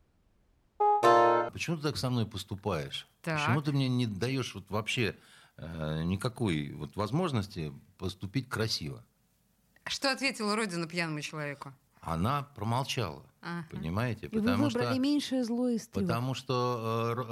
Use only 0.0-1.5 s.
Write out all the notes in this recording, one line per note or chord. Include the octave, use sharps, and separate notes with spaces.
G#4
A#2 D#4 F4 A4